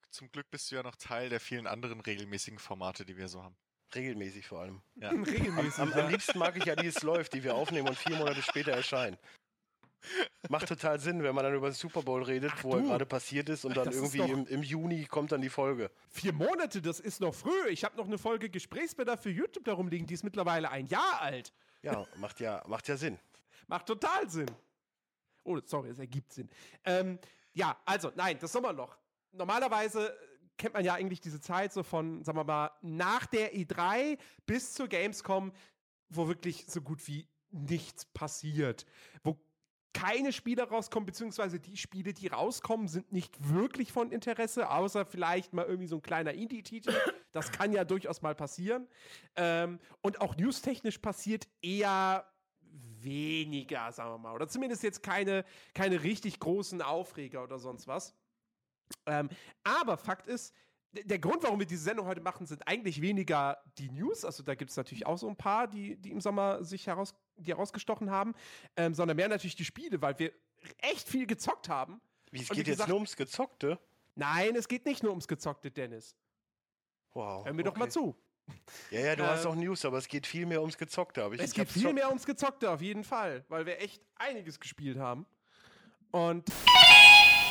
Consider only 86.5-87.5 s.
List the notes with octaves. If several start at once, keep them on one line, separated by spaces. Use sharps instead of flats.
B5
F#5
F5
G#5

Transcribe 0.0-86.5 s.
zum Glück bist du ja noch Teil der vielen anderen regelmäßigen Formate, die wir so haben. regelmäßig vor allem. Ja. Regelmäßig. Am, am liebsten mag ich ja, wie es läuft, die wir aufnehmen und vier Monate später erscheinen. Macht total Sinn, wenn man dann über den Super Bowl redet, wo er gerade passiert ist und dann Das irgendwie im, im Juni kommt dann die Folge. Vier Monate, das ist noch früh. Ich habe noch eine Folge Gesprächsbedarf für YouTube darum liegen, die ist mittlerweile ein Jahr alt. Ja, macht ja, macht ja Sinn. Macht total Sinn. Oh, sorry, es ergibt Sinn. Ähm, ja, also, nein, das Sommerloch. Normalerweise äh, kennt man ja eigentlich diese Zeit so von, sagen wir mal, nach der E3 bis zur Gamescom, wo wirklich so gut wie nichts passiert. Wo keine Spiele rauskommen, beziehungsweise die Spiele, die rauskommen, sind nicht wirklich von Interesse, außer vielleicht mal irgendwie so ein kleiner Indie-Titel. Das kann ja durchaus mal passieren. Ähm, und auch newstechnisch passiert eher weniger, sagen wir mal. Oder zumindest jetzt keine, keine richtig großen Aufreger oder sonst was. Ähm, aber Fakt ist, der Grund, warum wir diese Sendung heute machen, sind eigentlich weniger die News. Also da gibt es natürlich auch so ein paar, die, die im Sommer sich heraus, die herausgestochen haben, ähm, sondern mehr natürlich die Spiele, weil wir echt viel gezockt haben. Wie, es geht wie jetzt gesagt- nur ums Gezockte? Nein, es geht nicht nur ums Gezockte, Dennis. Wow. Hör mir doch okay. mal zu. Ja, ja, du Äh, hast auch News, aber es geht viel mehr ums Gezockte. Aber ich, Es ich geht viel mehr ums Gezockte, auf jeden Fall, weil wir echt einiges gespielt haben. Und